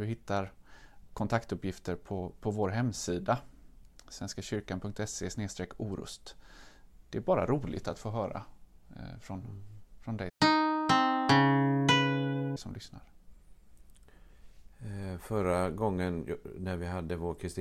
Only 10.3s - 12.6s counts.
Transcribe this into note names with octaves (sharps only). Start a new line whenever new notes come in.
D#4
C4
C#3
B4